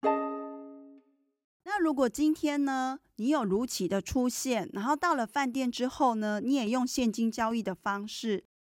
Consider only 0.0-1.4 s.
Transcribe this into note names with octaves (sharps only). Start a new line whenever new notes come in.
C#4 G#4 D#5 A5